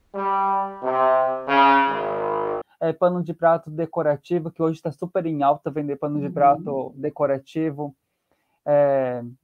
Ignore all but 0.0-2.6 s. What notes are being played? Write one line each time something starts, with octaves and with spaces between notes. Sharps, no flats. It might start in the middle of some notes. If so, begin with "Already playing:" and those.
G3
C3
C#3
G#1